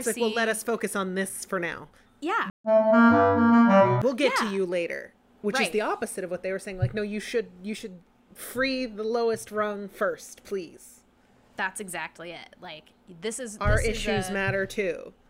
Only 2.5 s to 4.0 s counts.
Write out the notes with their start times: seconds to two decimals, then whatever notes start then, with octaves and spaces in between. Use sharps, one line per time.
2.67 A3
2.79 A3
2.92 A#3
3.11 G2
3.35 A#3
3.51 A#3
3.67 G3
3.82 B2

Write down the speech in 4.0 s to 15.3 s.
We'll get yeah. to you later. Which is the opposite of what they were saying. Like, no, you should you should free the lowest rung first, please. That's exactly it. Like this is Our this is issues a- matter too.